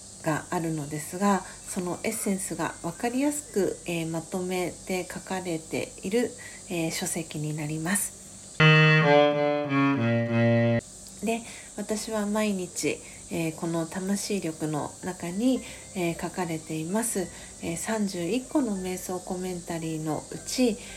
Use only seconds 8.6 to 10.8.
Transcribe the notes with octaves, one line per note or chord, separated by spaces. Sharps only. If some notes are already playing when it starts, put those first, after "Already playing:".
Already playing: D#3
D3
D3
C#3
A#2
A#2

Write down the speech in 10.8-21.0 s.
で私は毎日、えこの魂力の中に、え書かれています、え31個の瞑想コメンタリーのうち、